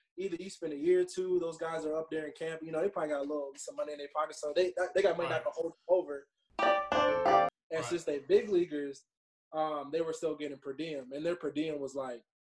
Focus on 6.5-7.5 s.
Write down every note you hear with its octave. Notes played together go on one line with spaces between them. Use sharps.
G4 D5
D4 C5
A4
G4 D5 F5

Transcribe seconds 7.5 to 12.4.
And Right. since they big leaguers, um, they were still getting per diem, and their per diem was like